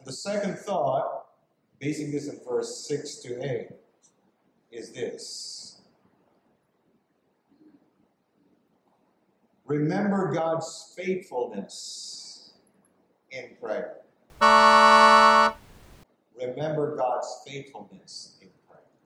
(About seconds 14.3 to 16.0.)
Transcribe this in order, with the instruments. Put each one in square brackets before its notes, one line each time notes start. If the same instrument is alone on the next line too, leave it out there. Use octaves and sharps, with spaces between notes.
[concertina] A3 D5 A#5 C#6 E6 F#6